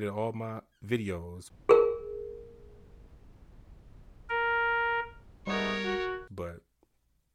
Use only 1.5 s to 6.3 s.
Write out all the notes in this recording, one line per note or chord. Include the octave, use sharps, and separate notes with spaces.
G#4 A#4
A#4
G#2 G3 A3 B3 A#4 C#5
F#4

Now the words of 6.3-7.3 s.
but